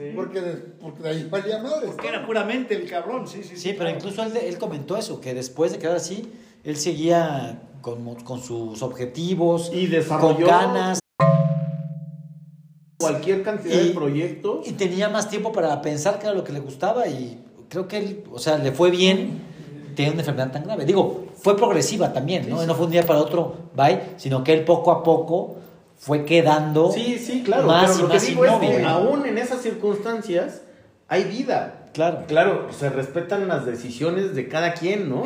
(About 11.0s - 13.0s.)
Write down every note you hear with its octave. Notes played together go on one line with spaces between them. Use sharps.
D3 E3 C#5 E5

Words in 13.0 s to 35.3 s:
cualquier cantidad y- de proyectos. Y tenía más tiempo para pensar que era lo que le gustaba y creo que él, o sea, le fue bien tener una enfermedad tan grave. Digo, fue progresiva también, ¿no? No fue un día para otro, bye, sino que él poco a poco fue quedando Sí, sí, claro. más pero y lo que digo es que aún en esas circunstancias hay vida. Claro. Claro, se respetan las decisiones de cada quien, ¿no?